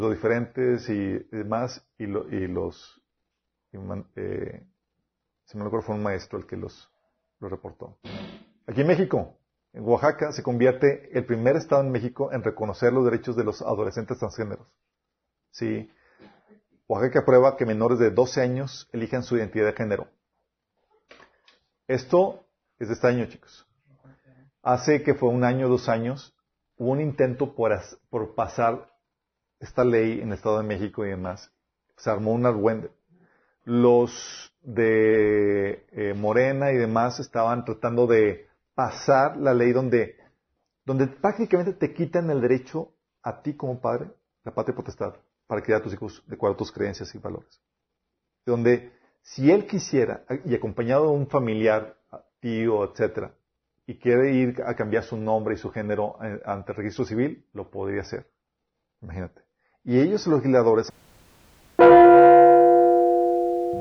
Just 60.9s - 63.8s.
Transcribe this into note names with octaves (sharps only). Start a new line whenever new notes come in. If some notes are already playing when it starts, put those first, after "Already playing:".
F4 B4 F5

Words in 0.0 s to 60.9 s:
dos diferentes y demás, y, y los, eh, Si no me acuerdo, fue un maestro el que los, los reportó. Aquí en México, en Oaxaca, se convierte el primer estado en México en reconocer los derechos de los adolescentes transgéneros. Sí. Oaxaca aprueba que menores de 12 años elijan su identidad de género. Esto es de este año, chicos. Hace que fue un año, dos años, hubo un intento por, por pasar esta ley en el Estado de México y demás. Se armó un argüende. Los de eh, Morena y demás estaban tratando de pasar la ley donde, donde prácticamente te quitan el derecho a ti como padre, la patria potestad, para criar a tus hijos de acuerdo a tus creencias y valores. Donde si él quisiera, y acompañado de un familiar, tío, etcétera, y quiere ir a cambiar su nombre y su género eh, ante el registro civil, lo podría hacer. Imagínate. Y ellos, los legisladores,